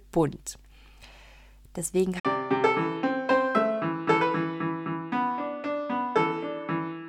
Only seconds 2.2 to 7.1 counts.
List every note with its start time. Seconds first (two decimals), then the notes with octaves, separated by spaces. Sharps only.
2.25 C3 D5
2.51 C3
2.64 A4
2.77 E3
3.03 C4
3.29 C4 C5
3.55 A3 E5
3.82 E3
4.07 E3 A4
4.21 B4
4.34 E3
4.60 E3
4.86 E3
5.12 B3
5.38 D4
5.64 D4
5.89 B3
6.16 E3 A4
6.42 D4
6.69 E3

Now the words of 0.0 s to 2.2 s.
bunt. Deswegen